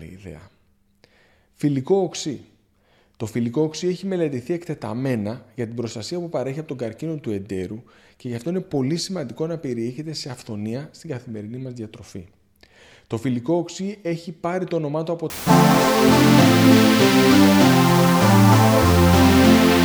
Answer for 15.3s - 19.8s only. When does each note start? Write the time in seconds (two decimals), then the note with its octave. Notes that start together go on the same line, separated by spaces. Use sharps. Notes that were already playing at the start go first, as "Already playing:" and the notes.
15.46 D3 F3 A3 C4
15.76 C3 A3 C4
16.07 F2 C3 A3 D4
16.38 A2 F3 C4
16.69 A2 A3 C4
16.98 C3 G3 C4
17.29 G2 G3 D4
17.60 C3 F3 C4
17.91 C3 F3 C4
18.21 A2 G3 D4
18.51 A2 A3 C4
18.82 F2 F3 C4
19.12 F2 C3 G3 C4
19.43 F2 F3 A3 C4